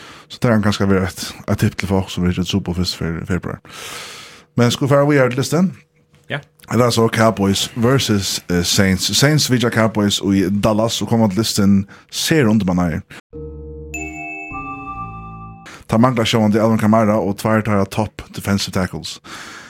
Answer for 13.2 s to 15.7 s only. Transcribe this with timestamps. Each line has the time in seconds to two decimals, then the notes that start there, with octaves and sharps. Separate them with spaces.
13.33 D2 D3 D#3 A#4
13.94 D#4 G4 F5 G5 C#7 E7
14.51 A#1 F2 C#3 G5 C6 D6
14.95 A1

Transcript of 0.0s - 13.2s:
Så det kan ganska vara ett, ett tips till folk som vill köra superfisk för februari. Men ska vi få vi är listan. Det er så Cowboys versus uh, Saints. Saints vidja Cowboys i Dallas og kommer til listen ser under man er.